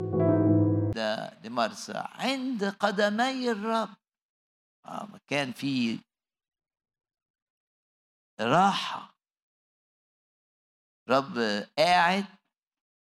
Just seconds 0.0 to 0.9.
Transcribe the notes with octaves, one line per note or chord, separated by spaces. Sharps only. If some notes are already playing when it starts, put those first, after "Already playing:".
Already playing: G#2 E3 F#4
G#2 E3 F#4
E4
D#4
E4
G#2 E3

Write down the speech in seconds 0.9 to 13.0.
ده لمرسى عند قدمي الرب. آه مكان فيه راحة. رب قاعد